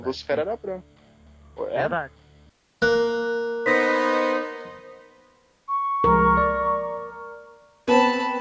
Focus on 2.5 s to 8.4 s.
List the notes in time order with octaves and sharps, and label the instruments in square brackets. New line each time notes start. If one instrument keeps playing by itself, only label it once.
[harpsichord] A#3 [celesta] F#6
[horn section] B3 D#4 [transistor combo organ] C5 [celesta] C6 A#6 B6
[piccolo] C#6
[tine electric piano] C2 F3 G#3 [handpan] A#4
[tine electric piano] D5
[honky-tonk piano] B3 C4 [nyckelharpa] A5 B5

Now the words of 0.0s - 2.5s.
o Lucifer era branco. É? Verdade.